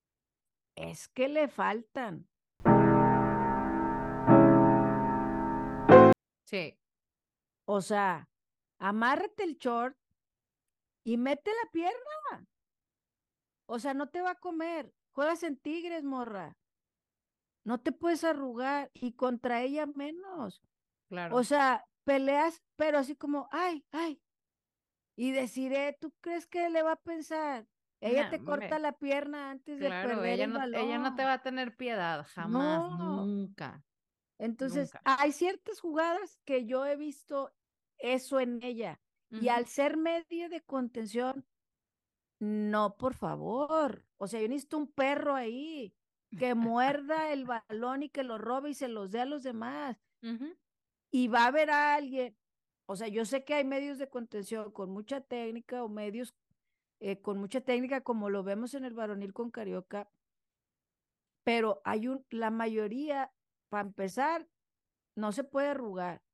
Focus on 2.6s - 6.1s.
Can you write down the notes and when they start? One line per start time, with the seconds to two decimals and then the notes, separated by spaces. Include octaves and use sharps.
2.65 C2 C3 E3 G#3
4.27 C3 E3 G#3 C#4 E4
5.89 A2 E3 C4 F#4 C5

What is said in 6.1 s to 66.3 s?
Sí. O sea, amárrate el short, y mete la pierna. O sea, no te va a comer. Juegas en Tigres, morra. No te puedes arrugar y contra ella menos. Claro. O sea, peleas, pero así como, ay, ay. Y deciré, ¿tú crees que le va a pensar? Ella te corta la pierna antes de perder ella el no, balón. Ella no te va a tener piedad, jamás, nunca. Entonces, hay ciertas jugadas que yo he visto eso en ella. Y al ser medio de contención, no, por favor. O sea, yo necesito un perro ahí que muerda el balón y que lo robe y se los dé a los demás. Y va a haber a alguien. O sea, yo sé que hay medios de contención con mucha técnica o medios eh, con mucha técnica, como lo vemos en el varonil con Carioca, pero hay un, la mayoría, para empezar, no se puede arrugar.